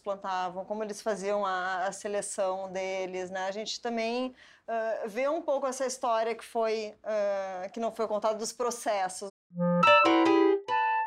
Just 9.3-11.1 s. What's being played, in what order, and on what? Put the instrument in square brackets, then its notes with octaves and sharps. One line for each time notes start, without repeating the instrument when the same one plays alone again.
[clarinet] F3
[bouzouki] D5 A#5 [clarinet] E6
[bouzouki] C4 F#4 A#4 [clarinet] E4
[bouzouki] G4 G#4
[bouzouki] B4 [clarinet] A5